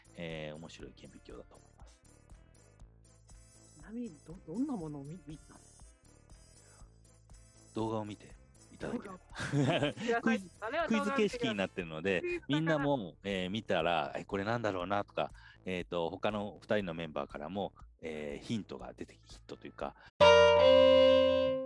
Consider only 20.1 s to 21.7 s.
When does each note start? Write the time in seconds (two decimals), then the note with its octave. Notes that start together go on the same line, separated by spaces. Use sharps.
20.20 F2 A#4 D5 B5
20.59 C4